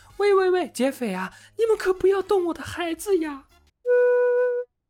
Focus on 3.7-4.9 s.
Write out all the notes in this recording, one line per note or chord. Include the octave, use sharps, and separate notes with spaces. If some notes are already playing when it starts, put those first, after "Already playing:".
B4